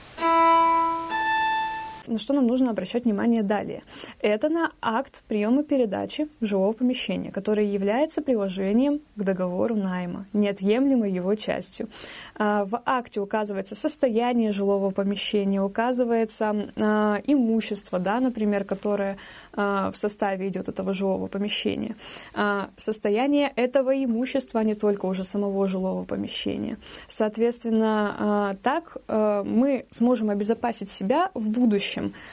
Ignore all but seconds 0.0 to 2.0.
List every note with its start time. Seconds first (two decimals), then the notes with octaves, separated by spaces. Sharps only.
0.18 E4
1.10 A5